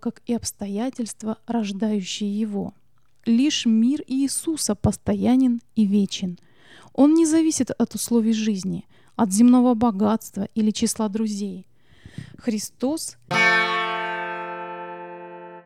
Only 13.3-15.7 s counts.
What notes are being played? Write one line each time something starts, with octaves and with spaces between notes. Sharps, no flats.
F3 A3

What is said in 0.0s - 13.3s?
как и обстоятельства, рождающие его. Лишь мир Иисуса постоянен и вечен. Он не зависит от условий жизни, от земного богатства или числа друзей. Христос